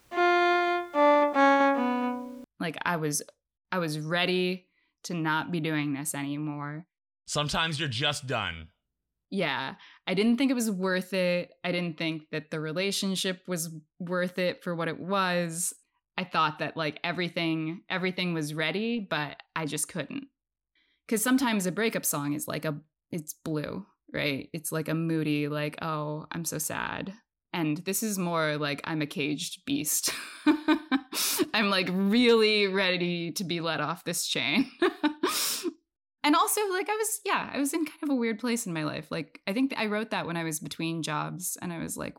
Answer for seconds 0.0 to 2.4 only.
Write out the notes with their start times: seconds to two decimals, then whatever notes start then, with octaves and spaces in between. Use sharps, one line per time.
0.13 F4
0.94 D4
1.35 C#4
1.76 B3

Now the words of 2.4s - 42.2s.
Like I was I was ready to not be doing this anymore. Sometimes you're just done. Yeah, I didn't think it was worth it. I didn't think that the relationship was worth it for what it was. I thought that like everything everything was ready, but I just couldn't. Cuz sometimes a breakup song is like a it's blue, right? It's like a moody like, "Oh, I'm so sad." And this is more like I'm a caged beast. I'm like really ready to be let off this chain. and also, like, I was, yeah, I was in kind of a weird place in my life. Like, I think I wrote that when I was between jobs and I was like,